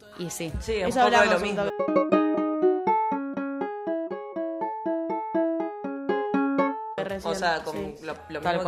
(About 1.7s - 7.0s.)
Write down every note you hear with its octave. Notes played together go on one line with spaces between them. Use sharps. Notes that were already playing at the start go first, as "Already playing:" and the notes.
Already playing: G#4
C#5
D#4
C#5
D#4 G#4 D#5
D#4
F#4
A4
C#4
C#4
G#4
E4
G#4 C#5
E4
A4
E4
A4
E4
G#4
C#4
G#4 C5
C#4
A4 C#5